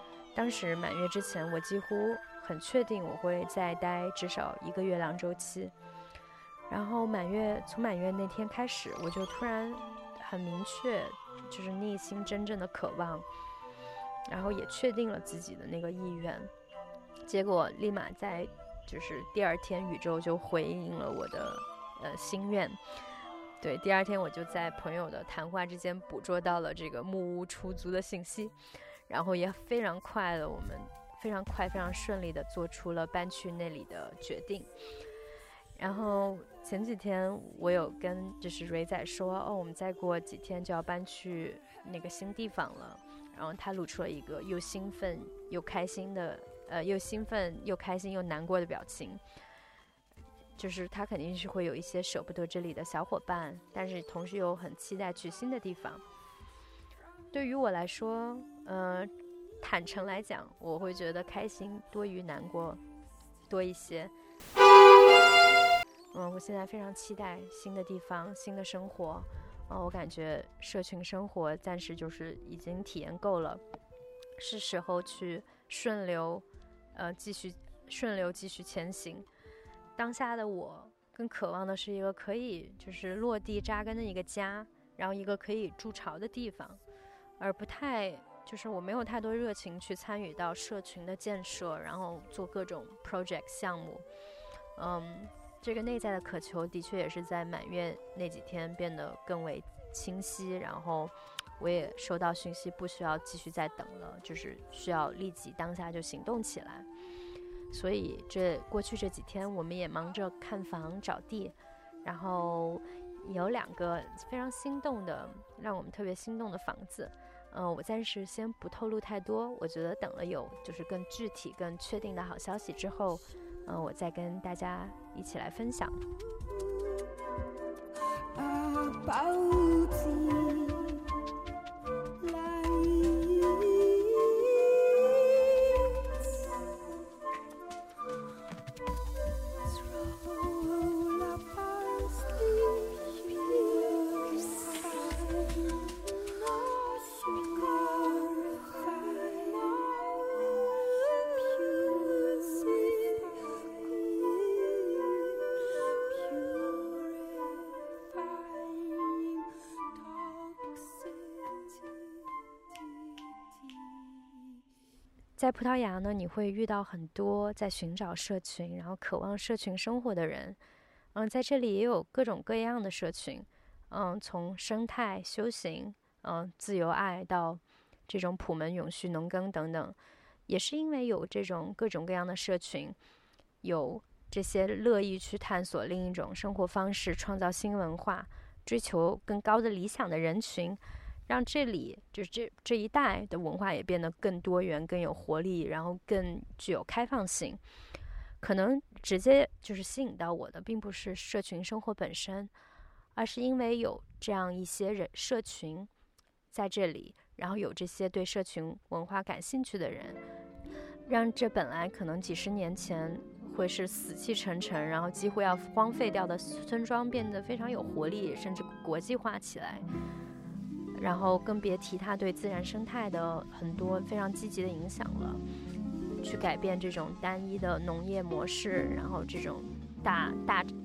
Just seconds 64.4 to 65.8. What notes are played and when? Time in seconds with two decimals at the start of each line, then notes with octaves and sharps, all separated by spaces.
64.56 G4 G#4 B4
65.09 F5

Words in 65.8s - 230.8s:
嗯，我现在非常期待新的地方、新的生活。嗯，我感觉社群生活暂时就是已经体验够了，是时候去顺流，呃，继续顺流继续前行。当下的我更渴望的是一个可以就是落地扎根的一个家，然后一个可以筑巢的地方，而不太。就是我没有太多热情去参与到社群的建设，然后做各种 project 项目。嗯，这个内在的渴求的确也是在满月那几天变得更为清晰。然后我也收到讯息，不需要继续再等了，就是需要立即当下就行动起来。所以这过去这几天，我们也忙着看房找地，然后有两个非常心动的，让我们特别心动的房子。嗯，我暂时先不透露太多。我觉得等了有就是更具体、更确定的好消息之后，嗯，我再跟大家一起来分享。在葡萄牙呢，你会遇到很多在寻找社群，然后渴望社群生活的人。嗯，在这里也有各种各样的社群。嗯，从生态修行，嗯，自由爱到这种普门永续农耕等等，也是因为有这种各种各样的社群，有这些乐意去探索另一种生活方式、创造新文化、追求更高的理想的人群。让这里就是这这一代的文化也变得更多元、更有活力，然后更具有开放性。可能直接就是吸引到我的，并不是社群生活本身，而是因为有这样一些人社群在这里，然后有这些对社群文化感兴趣的人，让这本来可能几十年前会是死气沉沉，然后几乎要荒废掉的村庄，变得非常有活力，甚至国际化起来。然后更别提它对自然生态的很多非常积极的影响了，去改变这种单一的农业模式，然后这种大大